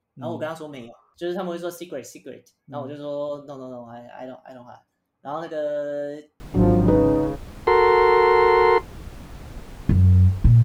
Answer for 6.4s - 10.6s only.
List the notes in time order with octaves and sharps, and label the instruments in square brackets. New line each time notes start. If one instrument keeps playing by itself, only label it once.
[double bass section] G#1 F3 [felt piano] F#3 D4
[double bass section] C#3 [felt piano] D#4 B4
[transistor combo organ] F#4 A4 A#4 C6
[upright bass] F#2
A#2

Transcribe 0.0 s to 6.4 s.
然后我跟他说没有，就是他们会说 secret secret，然后我就说 no no no，I I don't I don't have，然后那个